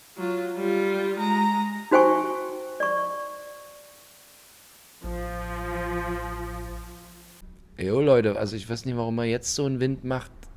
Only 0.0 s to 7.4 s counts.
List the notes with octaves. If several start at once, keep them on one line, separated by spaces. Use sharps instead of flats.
F#3 F4
G3 F4
G#3 A#5
D#4 F#4 C5 G5 G#5 C#6
D5 C#6
A1 F3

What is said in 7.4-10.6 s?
oh Leute, also ich weiß nicht, warum man jetzt so einen Wind macht.